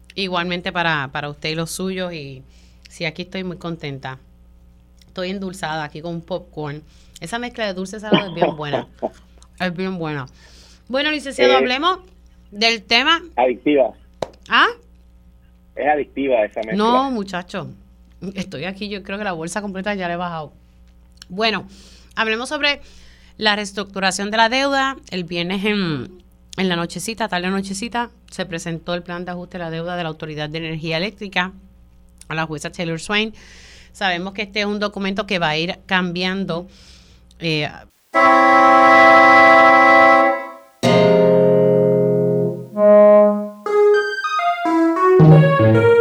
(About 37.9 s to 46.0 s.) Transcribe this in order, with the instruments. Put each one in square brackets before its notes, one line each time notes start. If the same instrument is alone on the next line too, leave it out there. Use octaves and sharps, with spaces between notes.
[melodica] C4 E4 C#5 E5
[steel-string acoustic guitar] C3 F3 G#3 A#4
[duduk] G#3
[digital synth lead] G#4
G6
D#6
F5
E4
F#4
D#3
C#5
A2
A#4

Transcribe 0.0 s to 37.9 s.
Igualmente para, para usted y los suyos. Y sí, aquí estoy muy contenta. Estoy endulzada aquí con un popcorn. Esa mezcla de dulce y salado es bien buena. Es bien buena. Bueno, licenciado, Eh. hablemos del tema. Adictiva. ¿Ah? Es adictiva esa mezcla. No, muchacho. Estoy aquí, yo creo que la bolsa completa ya la he bajado. Bueno, hablemos sobre la reestructuración de la deuda. El viernes en, en la nochecita, tarde nochecita, se presentó el plan de ajuste de la deuda de la Autoridad de Energía Eléctrica a la jueza Taylor Swain. Sabemos que este es un documento que va a ir cambiando eh,